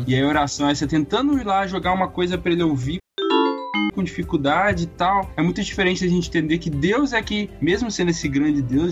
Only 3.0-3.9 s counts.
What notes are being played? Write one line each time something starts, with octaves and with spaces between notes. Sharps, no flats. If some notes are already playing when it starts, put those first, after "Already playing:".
E4 G4
C#4 F4 A4 A5 B5
C5
B5
G#3 D#4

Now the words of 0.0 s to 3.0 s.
E aí a oração é você tentando ir lá jogar uma coisa para ele ouvir